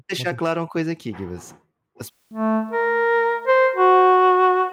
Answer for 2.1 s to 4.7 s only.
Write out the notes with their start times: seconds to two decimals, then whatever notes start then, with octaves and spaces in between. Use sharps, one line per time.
2.34 A3
2.71 A#4
3.47 C5
3.76 F#4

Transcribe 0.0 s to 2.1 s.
Deixar claro uma coisa aqui, Givas. As